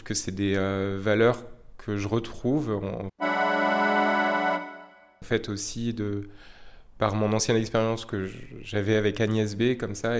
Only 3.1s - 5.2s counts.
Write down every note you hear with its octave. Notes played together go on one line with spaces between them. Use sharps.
F#3 G#3 D4 E5 F#5 B5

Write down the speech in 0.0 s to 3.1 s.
que c'est des euh, valeurs que je retrouve en,